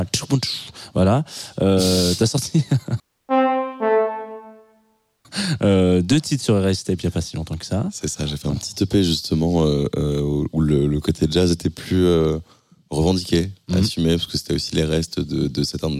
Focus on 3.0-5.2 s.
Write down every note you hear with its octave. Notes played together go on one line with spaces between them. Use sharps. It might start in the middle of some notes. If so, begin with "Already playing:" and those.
C4
A3